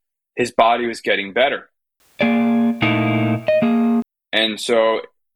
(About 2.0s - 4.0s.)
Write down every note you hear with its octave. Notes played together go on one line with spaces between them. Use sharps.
A#3 G#4 D5
A#2 A3 A#3 D#4 E4
D#5
A#3 G#4